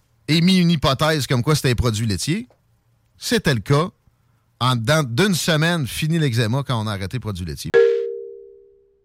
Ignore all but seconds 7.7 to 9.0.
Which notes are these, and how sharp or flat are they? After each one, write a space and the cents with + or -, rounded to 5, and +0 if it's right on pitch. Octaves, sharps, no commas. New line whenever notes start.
G4 +25 A#4 +0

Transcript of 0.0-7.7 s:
émis une hypothèse comme quoi c'était un produit laitier. C'était le cas. En dedans d'une semaine, fini l'eczéma quand on a arrêté les produits laitiers.